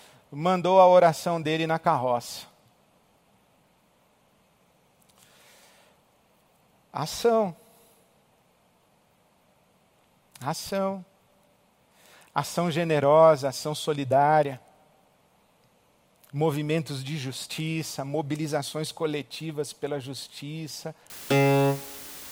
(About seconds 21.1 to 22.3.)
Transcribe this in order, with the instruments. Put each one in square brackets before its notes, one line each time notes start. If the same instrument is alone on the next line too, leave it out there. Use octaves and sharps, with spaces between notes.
[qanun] C#3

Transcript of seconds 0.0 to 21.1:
mandou a oração dele na carroça. Ação. Ação. Ação generosa, ação solidária movimentos de justiça, mobilizações coletivas pela justiça,